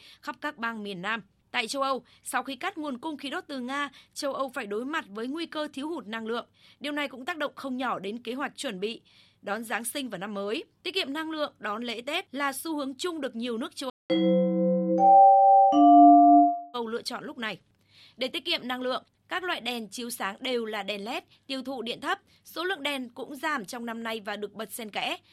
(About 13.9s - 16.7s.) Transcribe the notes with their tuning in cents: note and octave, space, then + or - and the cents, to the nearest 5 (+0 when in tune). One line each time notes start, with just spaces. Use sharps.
F#3 +0 E4 +0 C5 -25
C#5 +35 G5 +0
D4 +0 F5 +0